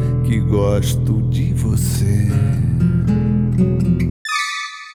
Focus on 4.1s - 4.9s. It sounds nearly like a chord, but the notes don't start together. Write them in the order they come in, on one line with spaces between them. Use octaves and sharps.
A6 D#6 D6 C#7 B6